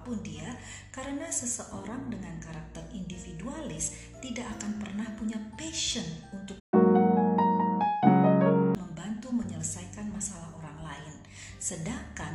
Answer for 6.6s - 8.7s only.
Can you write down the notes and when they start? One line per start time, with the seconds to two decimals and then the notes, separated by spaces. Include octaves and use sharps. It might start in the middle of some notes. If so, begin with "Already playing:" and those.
6.73 G#2 F#3 A#3 F#4
6.95 F#5
7.17 G#5
7.38 A#5
7.59 A#5
7.81 G#5
8.02 C#2 C#3 F#3 F#5
8.24 D#5
8.41 C#5
8.46 A#4